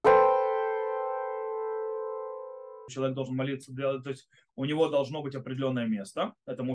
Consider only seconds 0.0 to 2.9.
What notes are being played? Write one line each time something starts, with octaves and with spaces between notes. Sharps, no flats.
A4 B4 C5 G5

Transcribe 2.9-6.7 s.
человек должен молиться, то есть у него должно быть определенное место. Это мы